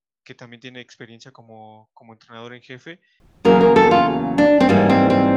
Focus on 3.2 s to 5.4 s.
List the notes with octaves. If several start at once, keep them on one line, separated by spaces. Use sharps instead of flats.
E2 C#3 F#3 A#3 A#4
A#4
A4
F4
D4
C4
G#2 E3 G3 A#3 C#4
C4
C4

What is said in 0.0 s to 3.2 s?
que también tiene experiencia como, como entrenador en jefe.